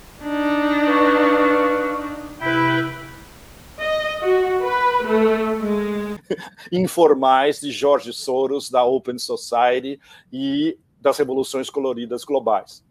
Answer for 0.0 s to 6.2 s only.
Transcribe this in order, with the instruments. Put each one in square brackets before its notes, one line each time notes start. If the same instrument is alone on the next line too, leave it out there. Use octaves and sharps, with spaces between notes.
[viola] D4 D#4
[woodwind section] B4 F5 C#6
[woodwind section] C3 E4 [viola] B4 G5
[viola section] D#5
F#4
B4
A3
G#3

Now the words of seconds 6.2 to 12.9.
informais de George Soros, da Open Society e das revoluções coloridas globais.